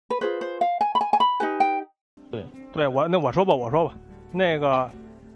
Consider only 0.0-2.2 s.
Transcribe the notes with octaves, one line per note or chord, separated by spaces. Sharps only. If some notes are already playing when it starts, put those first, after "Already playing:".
B4
F4 G#4 B4 C5
C5
F5
G#5
B5
G#5
G#5
B5
D#4 G4 B4 G#5
G5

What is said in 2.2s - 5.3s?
对对我那我说吧，我说吧，那个